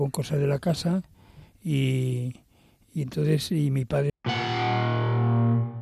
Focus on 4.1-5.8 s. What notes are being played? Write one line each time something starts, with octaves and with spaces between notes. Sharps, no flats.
A#2 F#5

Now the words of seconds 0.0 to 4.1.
con cosas de la casa y, entonces y mi padre